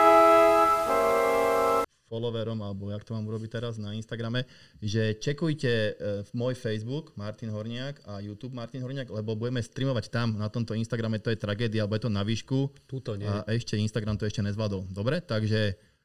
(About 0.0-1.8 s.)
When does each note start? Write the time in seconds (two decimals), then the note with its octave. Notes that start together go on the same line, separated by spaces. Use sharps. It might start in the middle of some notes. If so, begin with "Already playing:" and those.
Already playing: E4 G#4 E5
0.86 A#3 C#4 G4 C5 E5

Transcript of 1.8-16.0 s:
followerom, alebo jak to mám urobiť teraz na Instagrame, že čekujte uh, môj Facebook Martin Horniak a YouTube Martin Horniak, lebo budeme streamovať tam na tomto Instagrame, to je tragédia, alebo je to na výšku Tuto nie. a ešte Instagram to ešte nezvládol. Dobre, takže